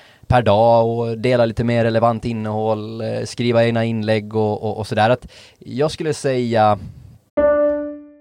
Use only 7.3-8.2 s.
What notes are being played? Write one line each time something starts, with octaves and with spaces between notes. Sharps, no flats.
D4